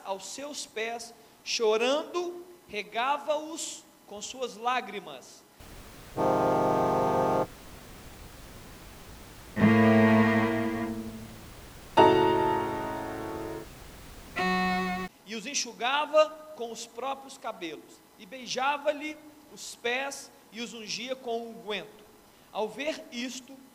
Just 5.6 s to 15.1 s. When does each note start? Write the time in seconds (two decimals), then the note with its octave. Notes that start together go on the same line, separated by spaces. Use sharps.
6.17 G#2 C3 D#3 F3
9.58 A2 A#3
11.97 F#1 A2 F#4 D#5 A5 A#5
14.36 F#3 F#4